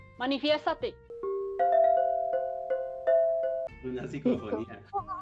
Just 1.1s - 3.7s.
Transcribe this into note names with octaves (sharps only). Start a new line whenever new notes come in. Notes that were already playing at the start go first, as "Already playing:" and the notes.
Already playing: A#4
G4
C5 F5
E5
F5
C5
C5
C5
C5 E5
C5